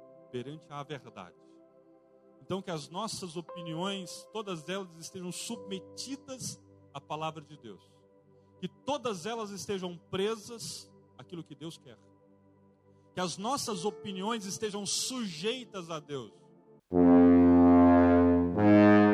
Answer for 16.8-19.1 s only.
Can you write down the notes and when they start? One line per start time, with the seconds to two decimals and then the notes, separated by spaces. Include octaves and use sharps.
16.93 F2
18.54 G#2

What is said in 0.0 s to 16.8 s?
perante à verdade. Então, que as nossas opiniões, todas elas estejam submetidas à palavra de Deus. Que todas elas estejam presas àquilo que Deus quer. Que as nossas opiniões estejam sujeitas a Deus.